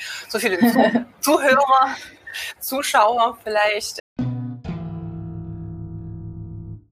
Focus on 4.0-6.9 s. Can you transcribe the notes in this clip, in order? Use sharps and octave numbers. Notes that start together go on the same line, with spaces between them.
A#2 C#3 B3
D1 G#1 D2 E3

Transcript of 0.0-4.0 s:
so viele Zuhörer, Zuschauer vielleicht.